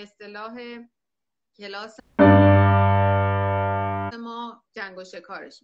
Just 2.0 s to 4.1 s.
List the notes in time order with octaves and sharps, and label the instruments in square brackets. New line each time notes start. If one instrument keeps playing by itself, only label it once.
[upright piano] G2 D5